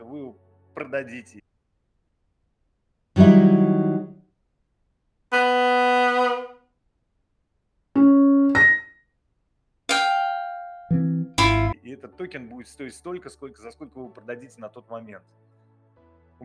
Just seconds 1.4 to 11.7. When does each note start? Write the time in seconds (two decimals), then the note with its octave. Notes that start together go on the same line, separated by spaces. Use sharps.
3.16 D#3 F#3 G3 D#4 E4
5.33 B3
7.95 C#4
8.55 A#6
9.89 F5 G5
10.91 E3 C4
11.38 G#1 E4 F4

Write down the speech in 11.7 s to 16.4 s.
И этот токен будет стоить столько, сколько, за сколько вы его продадите на тот момент. У